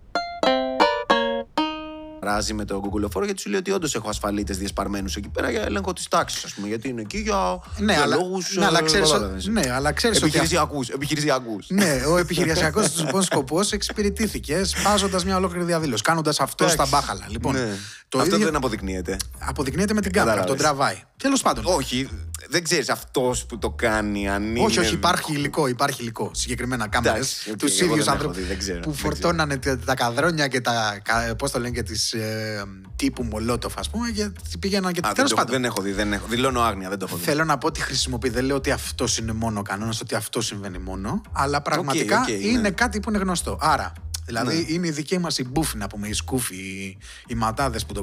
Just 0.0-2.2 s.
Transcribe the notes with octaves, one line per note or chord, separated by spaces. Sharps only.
F5
C4 E5
A#4 B4 D5
A#3 C#5
D#4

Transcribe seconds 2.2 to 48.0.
ράζει με τον κουκουλοφόρο, γιατί σου λέει ότι όντως έχω ασφαλίτες διασπαρμένους εκεί πέρα για έλεγχο της τάξης, ας πούμε. Γιατί είναι εκεί για, Ναι, για αλλά- λόγους, ναι, αλλά ε, ξέρεις- καταλάβαινες. ναι, αλλά ξέρεις ότι Επιχειρησιακούς, επιχειρησιακούς. Ναι, ο επιχειρησιακός τους λοιπόν σκοπός εξυπηρετήθηκε σπάζοντας μια ολόκληρη διαδήλωση. Κάνοντας αυτό στα Εντάξει. μπάχαλα. Λοιπόν, Ναι. το Αυτό ίδιο δεν αποδεικνύεται. αποδεικνύεται με την κάμερα, τον Κατάλαβες. τραβάει. Τέλος πάντων. Όχι, δεν ξέρεις αυτός που το κάνει, αν είναι. Όχι, όχι, υπάρχει υλικό, υπάρχει υλικό. Συγκεκριμένα κάμερες. Εντάξει, οκ, Τους εγώ ίδιους δεν έχω άνθρωπους δει, δεν ξέρω, που δεν φορτώνανε τα, τα καδρόνια και τα. Πώς το λένε και τις. Ε, τύπου Μολότοφ, ας πούμε, και πήγαιναν και. Α, δεν, Τέλο το, πάντων. δεν έχω δει, δεν έχω. Δηλώνω άγνοια, δεν το έχω δει. Θέλω να πω ότι χρησιμοποιεί. Δεν λέω ότι αυτός είναι μόνο ο κανόνας, ότι αυτό συμβαίνει μόνο. Αλλά πραγματικά οκ, ναι. είναι κάτι που είναι γνωστό. Άρα, Δηλαδή Ναι. είναι οι δικοί μας οι μπούφοι, να πούμε, οι σκούφοι, οι, οι ματάδες που το